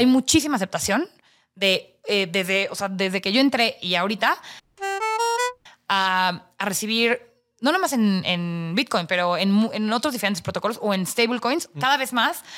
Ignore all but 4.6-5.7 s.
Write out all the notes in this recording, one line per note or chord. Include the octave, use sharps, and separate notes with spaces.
G4
A4
A#4
B4